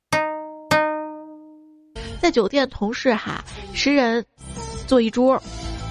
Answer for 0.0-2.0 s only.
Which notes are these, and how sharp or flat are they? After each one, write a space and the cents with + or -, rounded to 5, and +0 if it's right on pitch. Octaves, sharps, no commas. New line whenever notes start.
D#4 -10
D#4 -20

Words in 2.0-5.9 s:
在酒店，同事哈十人坐一桌，